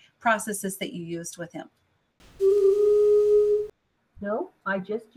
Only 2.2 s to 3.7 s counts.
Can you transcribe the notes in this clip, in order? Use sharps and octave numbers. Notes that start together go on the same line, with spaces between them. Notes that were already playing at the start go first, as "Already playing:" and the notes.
G4
G#4
G4
G#4